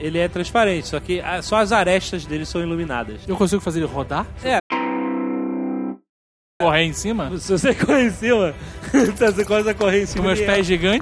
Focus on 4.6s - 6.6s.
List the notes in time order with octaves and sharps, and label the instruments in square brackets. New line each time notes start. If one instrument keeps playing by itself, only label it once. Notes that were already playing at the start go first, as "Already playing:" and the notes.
[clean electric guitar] G2 C4 E4 B4 A#5 C6